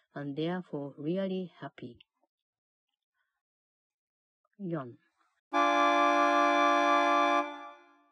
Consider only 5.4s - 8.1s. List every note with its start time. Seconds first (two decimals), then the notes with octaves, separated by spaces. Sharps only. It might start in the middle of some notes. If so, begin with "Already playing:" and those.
5.54 D4 F4 G#5 D6